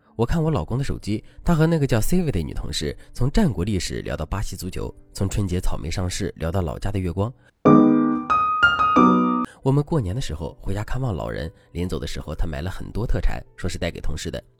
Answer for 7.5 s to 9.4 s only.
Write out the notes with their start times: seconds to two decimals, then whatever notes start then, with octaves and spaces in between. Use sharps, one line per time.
7.65 D#3 G#3 B3 D6
8.30 D#6
8.63 F6
8.79 D#6
8.96 F#3 B3 D#4 D6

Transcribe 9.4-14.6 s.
我们过年的时候回家看望老人，临走的时候他买了很多特产，说是带给同事的。